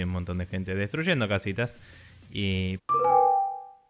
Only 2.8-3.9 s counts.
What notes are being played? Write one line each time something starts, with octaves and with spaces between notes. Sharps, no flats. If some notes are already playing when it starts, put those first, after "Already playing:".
D6
A#4
B4
G#5
G5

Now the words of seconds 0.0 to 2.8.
y un montón de gente destruyendo casitas. Y